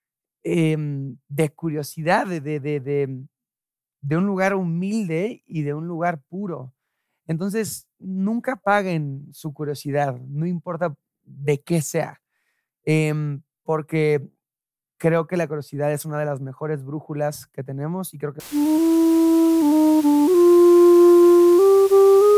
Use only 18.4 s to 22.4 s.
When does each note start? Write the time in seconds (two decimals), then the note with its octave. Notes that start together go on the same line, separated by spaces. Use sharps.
18.52 D4
18.65 D#4
18.78 E4
19.62 D4
19.72 D#4
20.03 D4
20.28 F#4
20.34 F4
21.59 G4
21.90 G4
22.21 G#4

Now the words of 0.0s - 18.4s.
em, de curiosidad, de, de, de, de, de un lugar humilde y de un lugar puro. Entonces, nunca paguen su curiosidad, no importa de qué sea, em, porque creo que la curiosidad es una de las mejores brújulas que tenemos y creo que